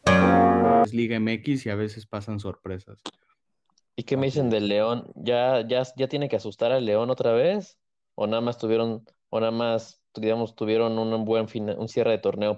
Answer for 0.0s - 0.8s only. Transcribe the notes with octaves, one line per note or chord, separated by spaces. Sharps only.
F#2 C#4 D5
E2 F3 A#3 C4 C#4 G#4
A2 C#3